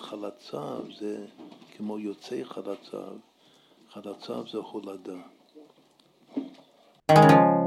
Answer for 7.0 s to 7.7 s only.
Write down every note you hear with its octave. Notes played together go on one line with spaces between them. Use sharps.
D#3
G#3
C#3
F3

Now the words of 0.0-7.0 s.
חלציו זה כמו יוצאי חלציו, חלציו זה הולדה.